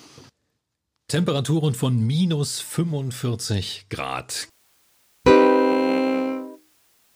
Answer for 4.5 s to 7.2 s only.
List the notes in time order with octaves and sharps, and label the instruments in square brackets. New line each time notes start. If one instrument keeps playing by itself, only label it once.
[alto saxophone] C4 [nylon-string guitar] D#4 G4 B4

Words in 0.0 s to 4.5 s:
Temperaturen von minus 45 Grad.